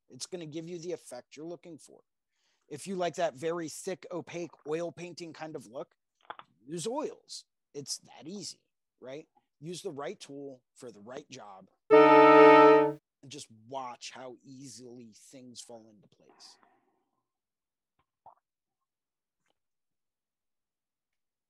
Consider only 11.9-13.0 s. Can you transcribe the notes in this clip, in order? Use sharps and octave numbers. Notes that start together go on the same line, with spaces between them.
D3 D#4 A4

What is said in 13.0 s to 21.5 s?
and just watch how easily things fall into place.